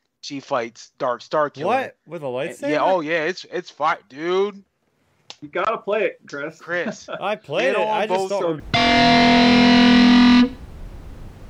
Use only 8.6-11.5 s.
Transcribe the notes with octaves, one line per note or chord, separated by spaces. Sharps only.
B3 F5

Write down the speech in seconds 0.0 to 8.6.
she fights Dark Star Killer. what with a And- lightsaber? Yeah. Oh yeah, it's it's fight, dude. You gotta play it, Chris. Chris. I played it. I just don't so good.